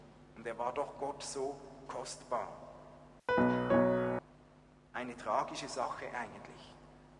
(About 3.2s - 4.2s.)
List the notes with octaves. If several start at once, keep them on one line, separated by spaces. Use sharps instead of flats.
B4
B1 B2 F#3
B1 B2 F#3 C#5